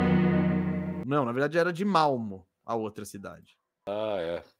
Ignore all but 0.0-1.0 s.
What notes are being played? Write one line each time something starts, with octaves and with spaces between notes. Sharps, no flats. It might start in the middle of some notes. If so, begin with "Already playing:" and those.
Already playing: F2 D#3 F#3 B3